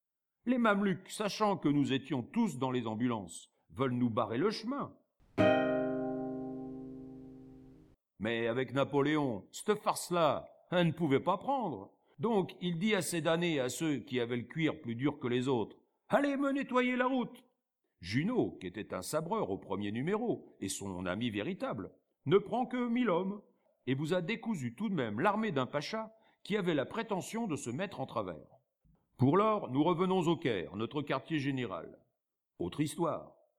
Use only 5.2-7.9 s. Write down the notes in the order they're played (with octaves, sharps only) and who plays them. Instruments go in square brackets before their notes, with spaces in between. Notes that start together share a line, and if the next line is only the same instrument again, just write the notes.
[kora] C3 D#3 D#5 G5